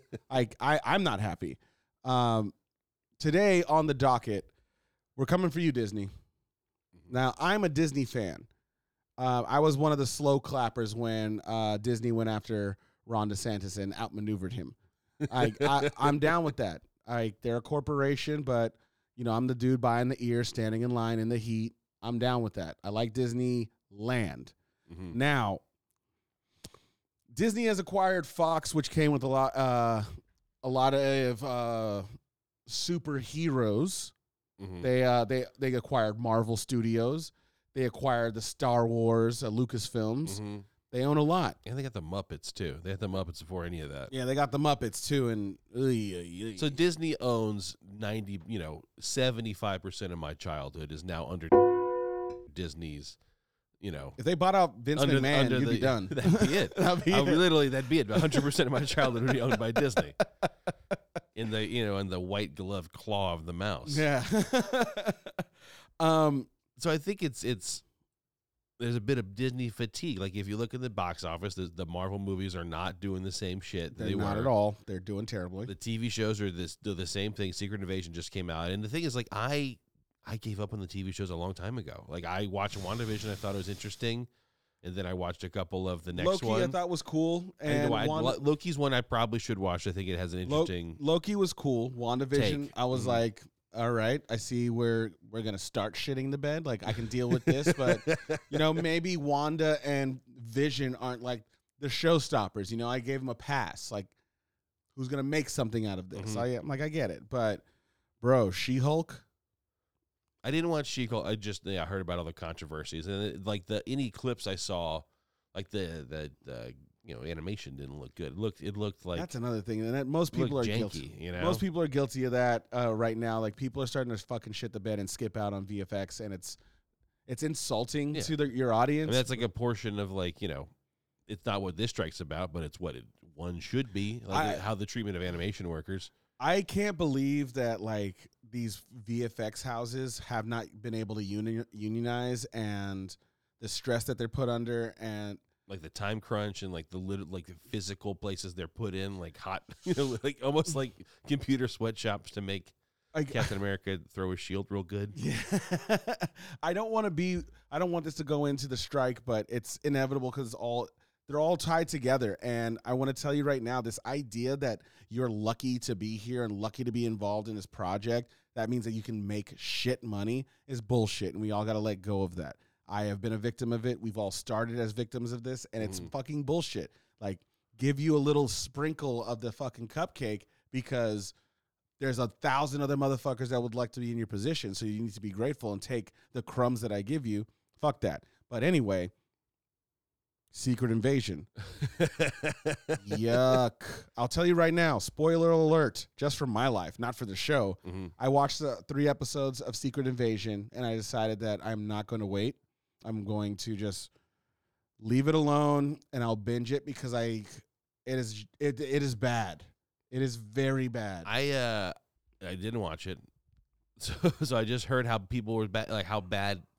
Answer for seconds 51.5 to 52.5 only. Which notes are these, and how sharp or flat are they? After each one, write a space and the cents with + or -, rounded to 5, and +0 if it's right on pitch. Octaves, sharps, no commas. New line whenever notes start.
F4 +45 B4 +0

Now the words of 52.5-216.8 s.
Disney's, you know, if they bought out Vince under, McMahon, under you'd the, be done. That'd be it. That'd be I it. literally, that'd be it. One hundred percent of my childhood would be owned by Disney. In the you know, in the white gloved claw of the mouse. yeah. um. So I think it's it's there's a bit of Disney fatigue. Like if you look at the box office, the, the Marvel movies are not doing the same shit. They're they not were. at all. They're doing terribly. The TV shows are this do the same thing. Secret Invasion just came out, and the thing is, like I I gave up on the TV shows a long time ago. Like I watched WandaVision, I thought it was interesting, and then I watched a couple of the next Loki, one. I thought was cool, And Wanda- Loki's one I probably should watch. I think it has an interesting. Loki was cool. WandaVision, Take. Mm-hmm. I was like, all right, I see where we're we're gonna start shitting the bed. Like I can deal with this, but you know, maybe Wanda and Vision aren't like the showstoppers. You know, I gave them a pass. Like, who's gonna make something out of this? Mhm. I am like, I get it, but bro, She Hulk. I didn't watch She-Hulk. I just yeah, I heard about all the controversies and it, like the any clips I saw, like the the, the you know animation didn't look good. It looked it looked like That's another thing, and that most people are janky. guilty. You know, Most people are guilty of that uh, right now. Like people are starting to fucking shit the bed and skip out on VFX, and it's it's insulting Yeah. to the, your I audience. mean, that's like a portion of like you know, it's not what this strike's about, but it's what it one should be. Like I- how the treatment of animation workers. I can't believe that like these VFX houses have not been able to uni- unionize and the stress that they're put under and like the time crunch and like the lit- like the physical places they're put in, like hot, you know, like almost like computer sweatshops to make like Captain America throw his shield real good. yeah. I don't want to be I don't want this to go into the strike, but it's inevitable it's all they're all tied together and I want to tell you right now this idea that you're lucky to be here and lucky to be involved in this project, that means that you can make shit money is bullshit and we all got to let go of that. I have been a victim of it. We've all started as victims of this and it's fucking bullshit. Like give you a little sprinkle of the fucking cupcake because there's a thousand other motherfuckers that would like to be in your position. So you need to be grateful and take the crumbs that I give you. Fuck that. But anyway, Secret Invasion. Yuck. I'll tell you right now, spoiler alert, just for my life, not for the show. Mhm. I watched the three episodes of Secret Invasion and I decided that I'm not going to wait. I'm going to just leave it alone and I'll binge it because I it is it it is bad. It is very bad. I uh I didn't watch it, so so I just heard how people were bad, like how bad